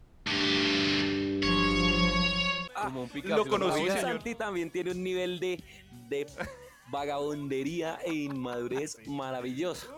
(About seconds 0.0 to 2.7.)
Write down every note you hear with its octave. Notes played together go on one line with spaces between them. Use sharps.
D2 G2 G4
G1 F3 F#3 C#5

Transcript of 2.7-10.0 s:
Ah, Como un picaflor. lo conocí, Raúl señor. Santi también tiene un nivel de, de vagabundería e inmadurez maravilloso.